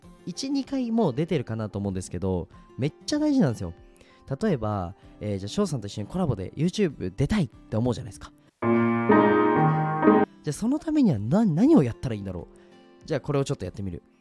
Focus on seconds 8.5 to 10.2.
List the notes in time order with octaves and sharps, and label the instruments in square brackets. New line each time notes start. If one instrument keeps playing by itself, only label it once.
[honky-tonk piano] A#2
G#3 D#4
D#3
G#3 D#4